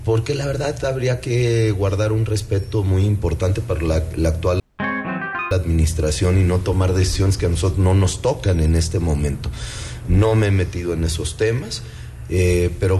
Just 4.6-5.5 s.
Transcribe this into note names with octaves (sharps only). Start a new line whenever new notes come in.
G#3 C4 C#5
E3 F#3 C4
G4
F4 D#6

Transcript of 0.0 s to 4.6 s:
porque la verdad habría que guardar un respeto muy importante para la, la actual